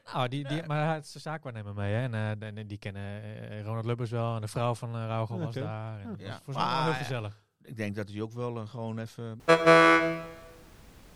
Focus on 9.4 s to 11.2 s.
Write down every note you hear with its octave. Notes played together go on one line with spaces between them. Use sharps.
E3
E3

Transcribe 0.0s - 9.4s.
Nou, die, die, maar hij is de zaakwaarnemer mee. Hè? En eh, die kennen Ronald Lubbers wel. En de vrouw van uh, Raugo was daar. En Ja. was Maar, heel gezellig. Ik denk dat hij ook wel gewoon even...